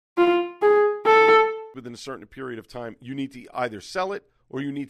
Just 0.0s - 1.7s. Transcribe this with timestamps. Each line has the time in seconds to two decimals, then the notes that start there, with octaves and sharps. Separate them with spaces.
0.18 F4
0.62 G#4
1.06 A4